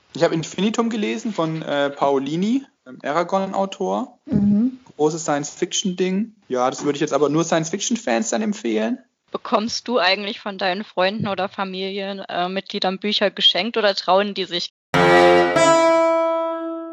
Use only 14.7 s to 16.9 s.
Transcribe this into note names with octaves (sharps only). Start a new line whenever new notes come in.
F2
E4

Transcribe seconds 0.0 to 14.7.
Ich habe Infinitum gelesen von äh, Paolini. Aragon-Autor. Mhm. Großes Science-Fiction-Ding. Ja, das würde ich jetzt aber nur Science-Fiction-Fans dann empfehlen. Bekommst du eigentlich von deinen Freunden oder Familienmitgliedern äh, Bücher geschenkt oder trauen die sich